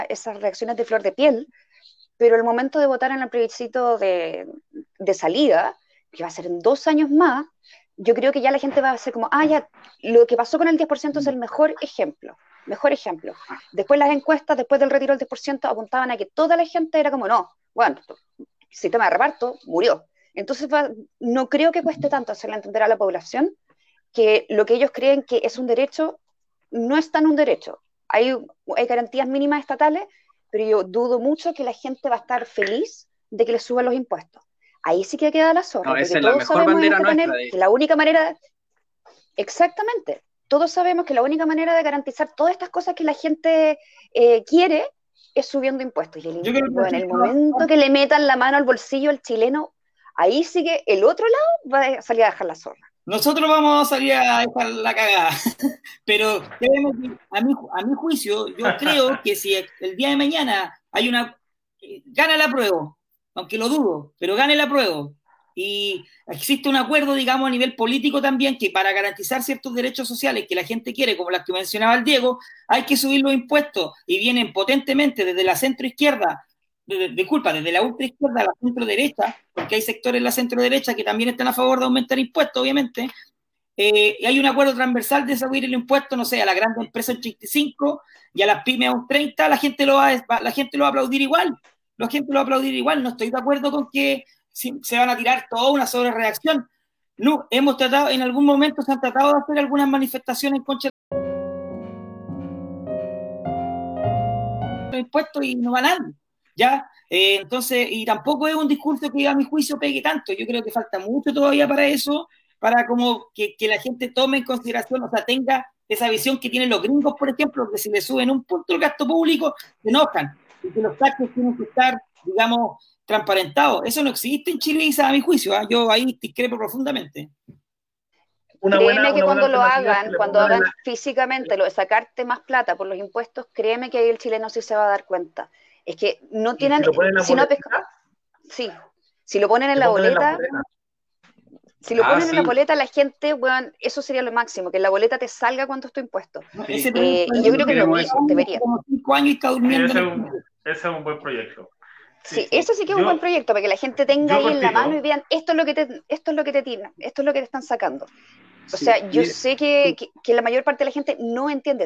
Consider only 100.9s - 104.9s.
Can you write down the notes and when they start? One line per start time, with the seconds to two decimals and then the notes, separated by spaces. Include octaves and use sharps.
101.11 F2 C3 F#3 C4 C#5
101.70 G#2 F#3 A#3
102.28 F#2 F3 C4
102.87 C3 F#3 C4 D#5
103.45 F2 C3 F3 C4 F5
103.97 D#5
104.03 C2 A#2 G#3 C4 F5
104.62 F#2 F3 A#3 C#4 F#5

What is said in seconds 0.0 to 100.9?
esas reacciones de flor de piel, pero el momento de votar en el plebiscito de, salida, que va a ser en dos años más, yo creo que ya la gente va a ser como, ah, ya, lo que pasó con el 10% es el mejor ejemplo, mejor ejemplo. Después las encuestas, después del retiro del 10%, apuntaban a que toda la gente era como, no, bueno, sistema de reparto, murió. Entonces, no creo que cueste tanto hacerle entender a la población que lo que ellos creen que es un derecho no es tan un derecho. Hay, hay garantías mínimas estatales pero yo dudo mucho que la gente va a estar feliz de que le suban los impuestos. Ahí sí que queda la zorra. No, esa es la mejor bandera nuestra. que la única manera, exactamente, todos sabemos que la única manera de garantizar todas estas cosas que la gente eh, quiere es subiendo impuestos. Y el, en el momento que le metan la mano al bolsillo al chileno, ahí sí que el otro lado va a salir a dejar la zorra. Nosotros vamos a salir a dejar la cagada, pero a mi, a mi juicio, yo creo que si el día de mañana hay una... Gana la prueba, aunque lo dudo, pero gane la prueba. Y existe un acuerdo, digamos, a nivel político también, que para garantizar ciertos derechos sociales que la gente quiere, como las que mencionaba el Diego, hay que subir los impuestos y vienen potentemente desde la centro izquierda disculpa, desde la ultra izquierda a la centro derecha, porque hay sectores en la centro derecha que también están a favor de aumentar impuestos, obviamente, eh, y hay un acuerdo transversal de subir el impuesto, no sé, a la gran empresa un 35 y a las pymes a un 30, la gente lo va, la gente lo va a aplaudir igual, la gente lo va a aplaudir igual, no estoy de acuerdo con que se van a tirar toda una sobrereacción. No, hemos tratado, en algún momento se han tratado de hacer algunas manifestaciones en contra